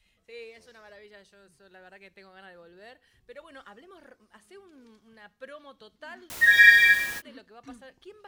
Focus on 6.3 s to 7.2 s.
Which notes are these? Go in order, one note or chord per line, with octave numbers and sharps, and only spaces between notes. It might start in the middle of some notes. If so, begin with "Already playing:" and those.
G#6 A#6 D7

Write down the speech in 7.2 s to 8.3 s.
de lo que va a pasar. ¿Quién va